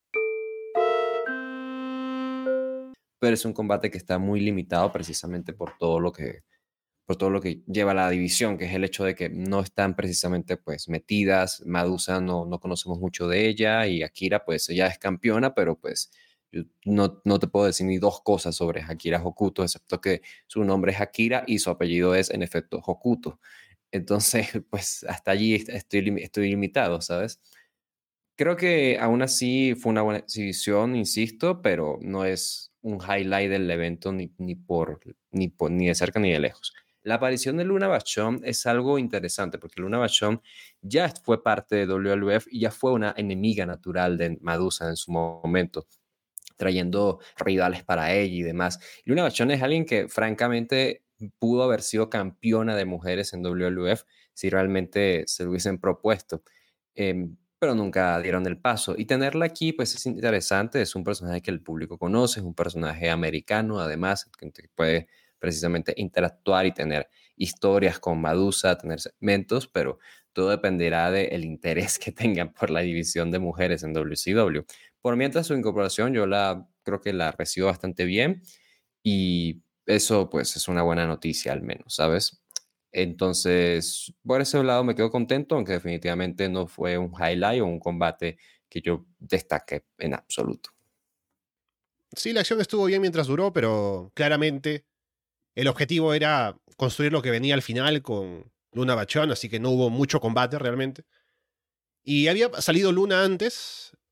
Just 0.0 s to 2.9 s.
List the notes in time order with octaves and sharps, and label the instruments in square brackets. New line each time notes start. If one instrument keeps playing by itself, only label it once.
[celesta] A4 D7
[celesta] F#4 A4 F5 [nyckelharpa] A#4 E5
[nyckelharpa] C4 [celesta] G6
[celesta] C5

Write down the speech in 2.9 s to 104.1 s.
pero es un combate que está muy limitado precisamente por todo lo que, por todo lo que lleva la división, que es el hecho de que no están precisamente pues metidas, Madusa no, no conocemos mucho de ella y Akira pues ella es campeona, pero pues no, no te puedo decir ni dos cosas sobre Akira Hokuto, excepto que su nombre es Akira y su apellido es en efecto Hokuto. Entonces, pues hasta allí estoy, estoy limitado, ¿sabes? Creo que aún así fue una buena exhibición, insisto, pero no es un highlight del evento ni, ni, por, ni, por, ni de cerca ni de lejos. La aparición de Luna Bachón es algo interesante porque Luna Bachón ya fue parte de WWF y ya fue una enemiga natural de Madusa en su momento, trayendo rivales para ella y demás. Luna Bachón es alguien que francamente pudo haber sido campeona de mujeres en WWF si realmente se lo hubiesen propuesto. Em, pero nunca dieron el paso. Y tenerla aquí, pues es interesante, es un personaje que el público conoce, es un personaje americano, además, que puede precisamente interactuar y tener historias con Madusa, tener segmentos, pero todo dependerá del interés que tengan por la división de mujeres en WCW. Por mientras su incorporación yo la creo que la recibo bastante bien y eso pues es una buena noticia al menos, ¿sabes? Entonces, por ese lado me quedo contento, aunque definitivamente no fue un highlight o un combate que yo destaque en absoluto. Sí, la acción estuvo bien mientras duró, pero claramente el objetivo era construir lo que venía al final con Luna Bachón, así que no hubo mucho combate realmente. Y había salido Luna antes,